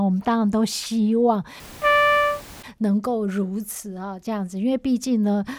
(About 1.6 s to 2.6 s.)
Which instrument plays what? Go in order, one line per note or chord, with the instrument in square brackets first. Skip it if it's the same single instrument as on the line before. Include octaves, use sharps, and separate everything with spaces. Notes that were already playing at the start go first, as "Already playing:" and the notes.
[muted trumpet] D5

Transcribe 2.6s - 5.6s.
能够如此啊，这样子，因为毕竟呢，